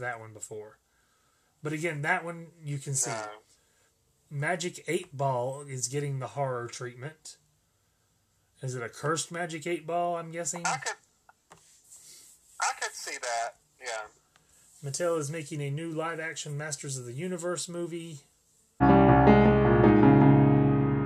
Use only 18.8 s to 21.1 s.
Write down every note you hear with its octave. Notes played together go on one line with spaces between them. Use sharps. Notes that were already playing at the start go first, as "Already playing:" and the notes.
Already playing: C2 C#4
G3
C2
G#3
G#3
A#2
G#3 D#4
C#3
C#3